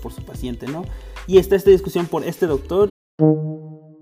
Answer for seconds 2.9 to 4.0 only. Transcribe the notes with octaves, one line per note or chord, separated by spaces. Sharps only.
D#3